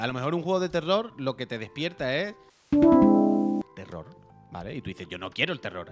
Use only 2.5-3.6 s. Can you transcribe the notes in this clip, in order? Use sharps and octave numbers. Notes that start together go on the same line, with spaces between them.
D4
E4
C4
G#3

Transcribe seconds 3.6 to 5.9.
terror, ¿vale? Y tú dices, yo no quiero el terror.